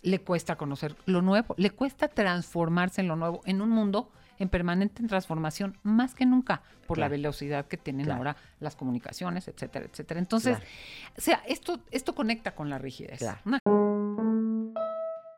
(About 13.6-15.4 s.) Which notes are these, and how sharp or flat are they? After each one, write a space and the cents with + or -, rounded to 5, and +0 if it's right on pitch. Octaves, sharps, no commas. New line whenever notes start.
G#3 -10
A3 +15
E5 -25